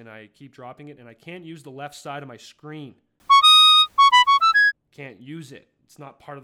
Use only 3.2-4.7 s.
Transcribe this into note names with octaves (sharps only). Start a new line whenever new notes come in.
C#6
D#6
C#6
B5
C#6
E6
G#6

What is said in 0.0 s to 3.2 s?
and I keep dropping it, and I can't use the left side of my screen.